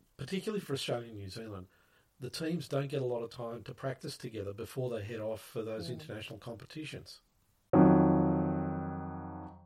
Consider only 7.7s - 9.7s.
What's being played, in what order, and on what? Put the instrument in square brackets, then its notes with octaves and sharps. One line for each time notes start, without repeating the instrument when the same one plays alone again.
[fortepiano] F2 D#3 F#3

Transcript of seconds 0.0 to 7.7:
particularly for Australia and New Zealand, the teams don't get a lot of time to practice together before they head off for those Mm. international competitions.